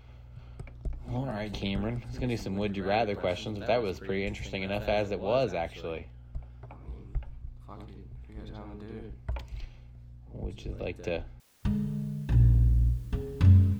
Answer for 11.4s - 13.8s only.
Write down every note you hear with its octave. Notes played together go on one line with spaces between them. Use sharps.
D3 G#3
D#1 A#1
C#3 C4
F#2 G#3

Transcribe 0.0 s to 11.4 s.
All right, Cameron. Let's gonna do some would you rather questions. But that was pretty interesting enough as it was, actually. I mean, fuck it. If you guys want to do it. Would you like to?